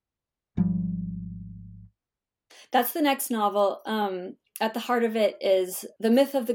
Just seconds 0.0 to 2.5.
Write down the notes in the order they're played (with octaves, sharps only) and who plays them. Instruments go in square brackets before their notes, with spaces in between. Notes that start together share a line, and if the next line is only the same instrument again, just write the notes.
[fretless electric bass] G#1 G#2 F3 G3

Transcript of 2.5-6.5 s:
that's the next novel um at the heart of it is the myth of the